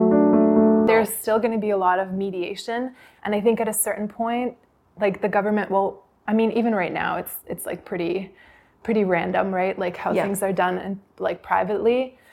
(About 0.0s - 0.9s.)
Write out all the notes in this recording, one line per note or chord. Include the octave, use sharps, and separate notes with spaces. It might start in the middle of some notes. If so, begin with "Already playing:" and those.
Already playing: F#3 A3
D4
A3
A3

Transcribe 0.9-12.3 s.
there's still going to be a lot of mediation and i think at a certain point like the government will i mean even right now it's it's like pretty pretty random right? Like how Yeah. things are done and like privately.